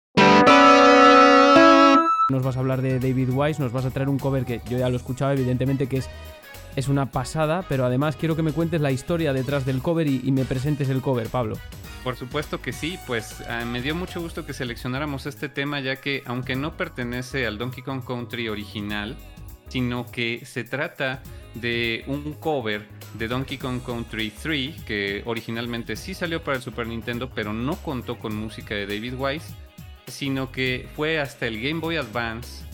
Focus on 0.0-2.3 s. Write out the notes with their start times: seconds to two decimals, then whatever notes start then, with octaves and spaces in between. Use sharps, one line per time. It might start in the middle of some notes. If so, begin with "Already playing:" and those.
0.18 G3 A3 B3 D4
0.47 C#4 B4 D5 E6
1.56 E4